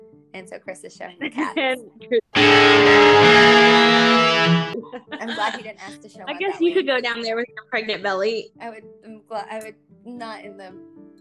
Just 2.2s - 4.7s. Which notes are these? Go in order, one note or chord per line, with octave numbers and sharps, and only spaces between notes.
A2 D3 G#4
G#2
E3 A#3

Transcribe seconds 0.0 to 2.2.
and so Chris is showing the cats.